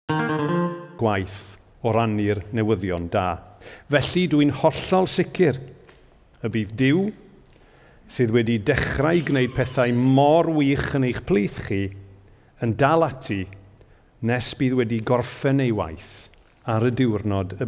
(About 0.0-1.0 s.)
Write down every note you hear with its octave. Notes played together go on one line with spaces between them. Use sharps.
D#3
A#3
D#3
D3
F3